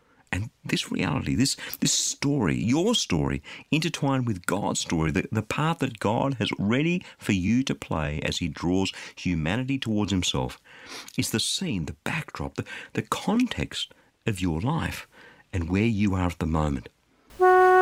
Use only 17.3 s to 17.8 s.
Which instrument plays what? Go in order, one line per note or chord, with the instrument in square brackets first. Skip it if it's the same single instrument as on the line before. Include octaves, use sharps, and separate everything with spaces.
[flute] F#4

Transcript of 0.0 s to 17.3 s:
And this reality, this, this story, your story, intertwined with God's story, the, the part that God has ready for you to play as He draws humanity towards Himself, is the scene, the backdrop, the, the context of your life and where you are at the moment.